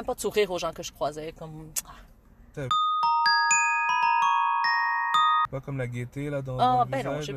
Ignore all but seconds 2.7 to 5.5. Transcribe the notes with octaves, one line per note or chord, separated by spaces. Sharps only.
D#6
A#5
G#6
D#7
B5
A#5
C#6
A#6
D#6